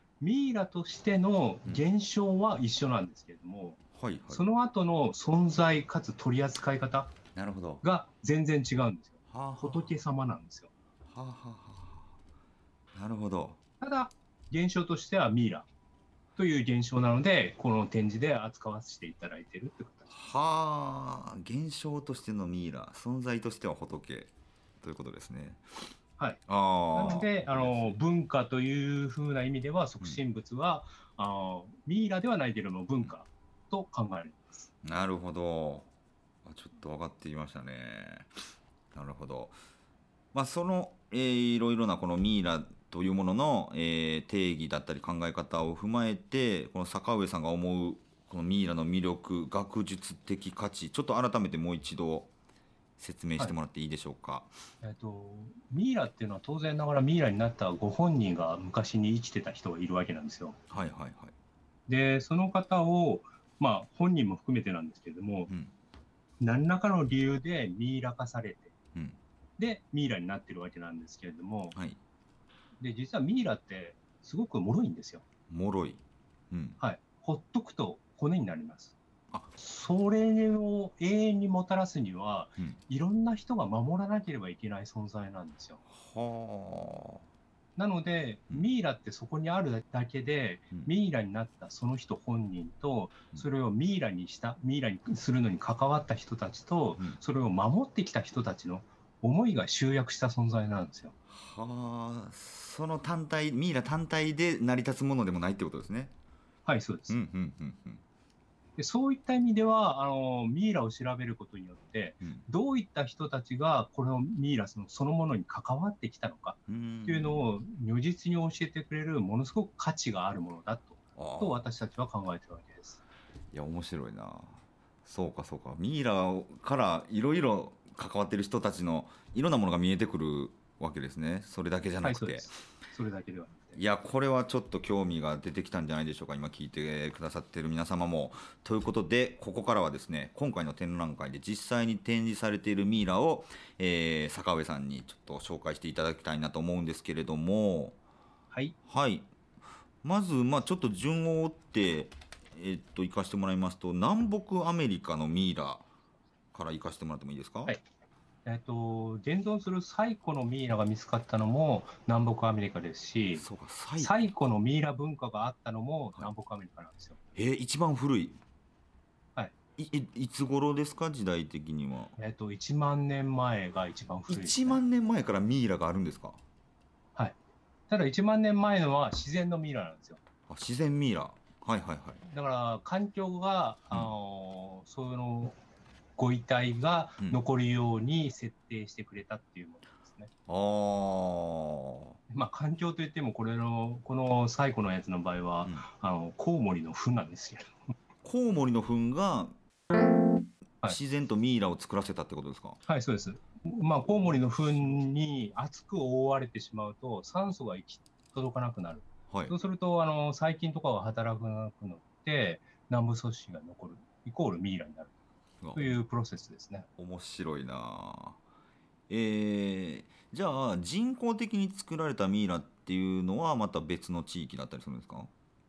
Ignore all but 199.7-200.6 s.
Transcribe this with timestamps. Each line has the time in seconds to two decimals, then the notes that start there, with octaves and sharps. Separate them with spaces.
199.90 F3
199.94 A3
199.97 A#3
200.01 C4